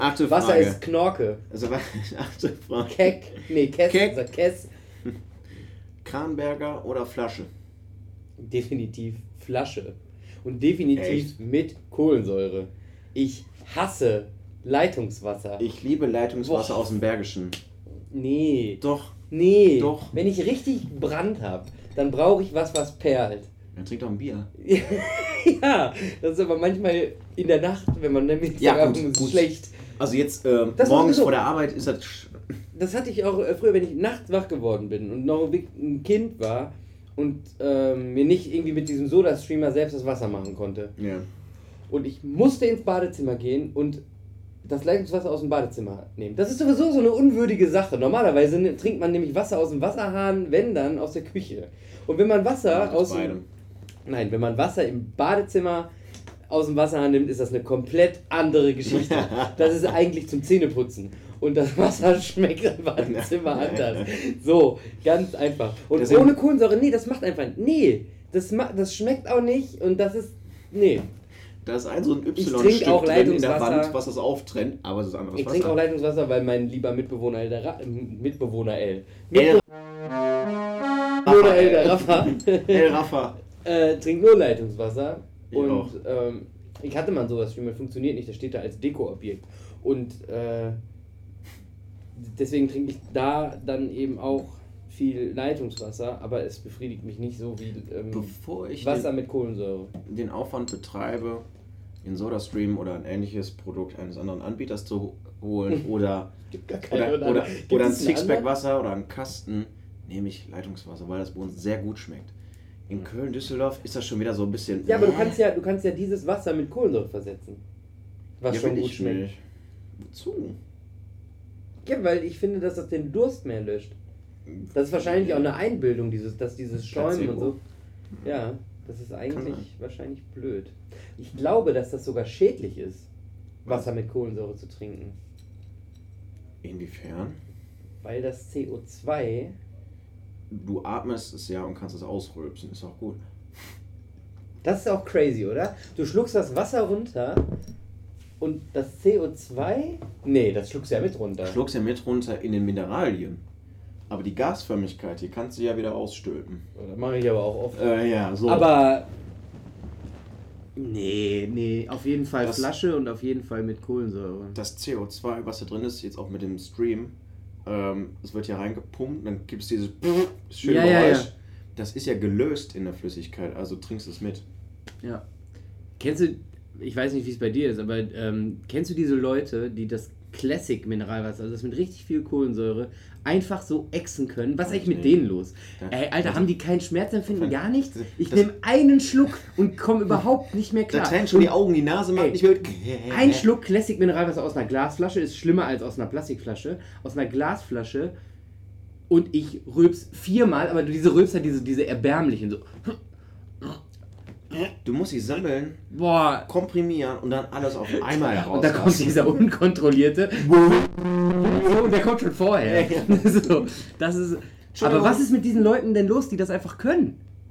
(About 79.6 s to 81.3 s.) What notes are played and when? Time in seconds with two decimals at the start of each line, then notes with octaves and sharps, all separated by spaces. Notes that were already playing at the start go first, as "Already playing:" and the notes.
79.69 D#3
80.06 C3
80.43 G#3
80.80 C#4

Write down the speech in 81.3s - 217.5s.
Rafa, El, der El. Rafa, El Rafa. äh, trinkt nur Leitungswasser. Ich und auch. ähm, ich hatte mal sowas, Streamer funktioniert nicht, das steht da als Dekoobjekt. Und äh, deswegen trinke ich da dann eben auch viel Leitungswasser, aber es befriedigt mich nicht so wie ähm, Bevor ich Wasser den, mit Kohlensäure. den Aufwand betreibe, in SodaStream oder ein ähnliches Produkt eines anderen Anbieters zu holen oder, Gibt gar keine oder, oder, Gibt oder ein Sixpack? Wasser oder einen Kasten, nehme ich Leitungswasser, weil das bei uns sehr gut schmeckt. In Köln, Düsseldorf ist das schon wieder so ein bisschen. Ja, aber du kannst ja, du kannst ja dieses Wasser mit Kohlensäure versetzen. Was Ja, schon gut schmeckt. nicht. Wozu? Ja, weil ich finde, dass das den Durst mehr löscht. Das ist wahrscheinlich auch eine Einbildung, dieses, dass dieses Schäumen und so. Ja, das ist eigentlich wahrscheinlich blöd. Ich glaube, dass das sogar schädlich ist, Wasser mit Kohlensäure zu trinken. Inwiefern? Weil das CO2. Du atmest es ja und kannst es ausrülpsen, ist auch gut. Das ist auch crazy, oder? Du schluckst das Wasser runter und das CO2. Nee, das schluckst du ja mit runter. Du schluckst ja mit runter in den Mineralien. Aber die Gasförmigkeit, die kannst du ja wieder ausstülpen. Das mache ich aber auch oft. Äh, ja, so. Aber. Nee, nee, auf jeden Fall Das- Flasche und auf jeden Fall mit Kohlensäure. das CO2, was da drin ist, jetzt auch mit dem Stream, ähm, es wird ja reingepumpt, dann gibt es dieses schöne Ja, ja, Geräusch. ja. Das ist ja gelöst in der Flüssigkeit, also trinkst es mit. Ja. Kennst du, ich weiß nicht, wie es bei dir ist, aber ähm, kennst du diese Leute, die das Classic Mineralwasser, also das mit richtig viel Kohlensäure, einfach so exen können? Was ist eigentlich mit denen los? Ey, Alter, haben die kein Schmerzempfinden, gar nichts? Ich nehme einen Schluck und komme überhaupt nicht mehr Da klar. tränen schon die Augen, die Nase macht Ey, nicht mehr. Ein Schluck Classic Mineralwasser aus einer Glasflasche ist schlimmer als aus einer Plastikflasche. Aus einer Glasflasche und ich rülps viermal, aber diese Rülpser, diese, diese erbärmlichen, so. Du musst sie sammeln, Boah, komprimieren und dann alles auf einmal heraus. Und da kommt dieser unkontrollierte. und der kommt schon vorher. so, das ist, aber was ist mit diesen Leuten denn los, die das einfach können?